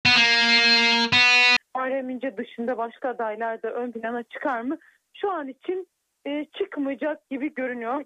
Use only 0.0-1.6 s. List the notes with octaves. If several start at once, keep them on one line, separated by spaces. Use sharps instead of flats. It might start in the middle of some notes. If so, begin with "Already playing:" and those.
B3
A#3
B3